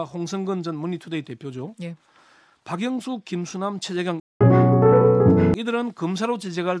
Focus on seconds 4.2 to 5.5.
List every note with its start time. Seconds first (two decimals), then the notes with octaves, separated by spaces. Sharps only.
4.40 B2 F#3 C#4 G#4
4.50 F#4
4.62 F#4
4.72 G#4
4.82 A4
4.92 B4
5.01 A4
5.20 G#4
5.25 F#2 E3 B3 A4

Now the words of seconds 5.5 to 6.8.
이들은 검사로 재직할